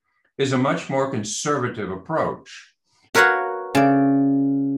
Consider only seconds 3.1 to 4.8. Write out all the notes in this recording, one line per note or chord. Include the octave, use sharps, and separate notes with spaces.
F#4 A#4 B4 C#5 F5 F#5
C#3 D5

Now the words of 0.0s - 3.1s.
is a much more conservative approach.